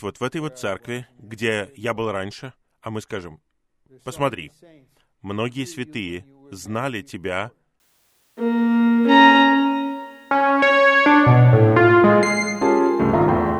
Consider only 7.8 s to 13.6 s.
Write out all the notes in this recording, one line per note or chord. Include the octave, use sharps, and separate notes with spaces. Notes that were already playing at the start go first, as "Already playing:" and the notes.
A#3
C#4 A#5
C#4
C#5
D4
B2
A2
F4
G#3
C7
C#4 F4 G4 G#4 A#4 A5
C#2 G2 A3
G#1 F4 E5 F5 A#5
E2 A3 G5 B5 C6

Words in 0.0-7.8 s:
вот в этой вот церкви, где я был раньше, а мы скажем, посмотри, многие святые знали тебя